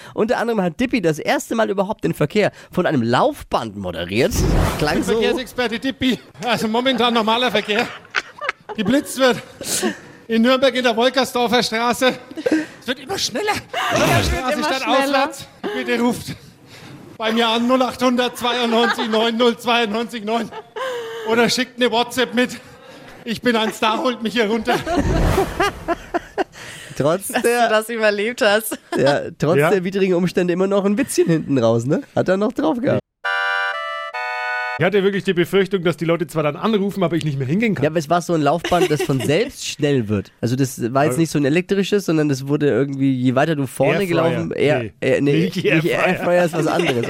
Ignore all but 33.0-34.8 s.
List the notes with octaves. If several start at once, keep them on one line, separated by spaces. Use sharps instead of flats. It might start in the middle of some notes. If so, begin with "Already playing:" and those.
B4 D5 F5 G5
D5 E5
B4 D#5 F#5 A5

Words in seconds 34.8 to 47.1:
Ich hatte wirklich die Befürchtung, dass die Leute zwar dann anrufen, aber ich nicht mehr hingehen kann. Ja, aber es war so ein Laufband, das von selbst schnell wird. Also das war jetzt nicht so ein elektrisches, sondern das wurde irgendwie, je weiter du vorne Airfryer. gelaufen, Air, Nee. äh, nee, Nicht nicht Airfryer. Airfryer ist was anderes.